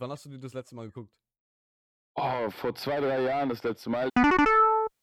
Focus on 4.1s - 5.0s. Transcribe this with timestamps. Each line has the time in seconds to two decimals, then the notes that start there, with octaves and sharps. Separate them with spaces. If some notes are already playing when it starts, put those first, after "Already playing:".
4.16 B3
4.24 D4
4.31 F#4
4.39 D4
4.46 A4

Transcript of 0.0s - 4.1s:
Wann hast du die das letzte Mal geguckt? Oh, vor zwei, drei Jahren das letzte Mal.